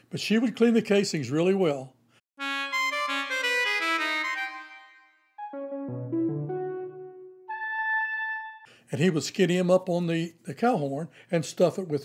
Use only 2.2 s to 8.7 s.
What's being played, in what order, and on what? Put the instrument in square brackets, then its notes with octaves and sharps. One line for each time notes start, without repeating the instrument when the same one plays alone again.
[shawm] C#4
C6
D5
C#4
C5
B4
G#4
E4
D#4
C6
G5
[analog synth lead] G#5
C#4
C#4
B2
E4
D3
F#4
[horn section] A5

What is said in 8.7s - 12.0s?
and he would skinny him up on the, the cow horn and stuff it with